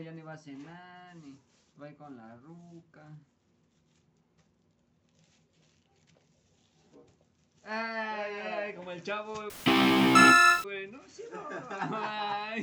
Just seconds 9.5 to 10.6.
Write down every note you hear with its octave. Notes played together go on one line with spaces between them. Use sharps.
C4 E4 G4
F4 E6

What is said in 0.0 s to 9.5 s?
ya ni va a cenar, ni ir con la ruca. Ay, ay, como el chavo,